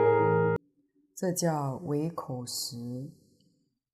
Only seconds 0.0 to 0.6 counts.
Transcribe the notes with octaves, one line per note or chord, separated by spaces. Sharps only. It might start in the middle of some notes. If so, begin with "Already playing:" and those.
Already playing: A2 G#4 A#4
E3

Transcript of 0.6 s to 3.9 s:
这叫为口实。